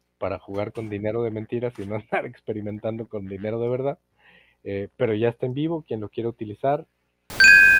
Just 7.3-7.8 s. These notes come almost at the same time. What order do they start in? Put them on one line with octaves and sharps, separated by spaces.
G6 D#7 G#6